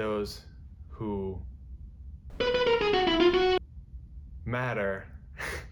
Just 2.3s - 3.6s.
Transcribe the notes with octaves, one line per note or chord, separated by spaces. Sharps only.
B4
B4
A#4
G#4
F#4
E4
F4
F#4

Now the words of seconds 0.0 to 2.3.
those who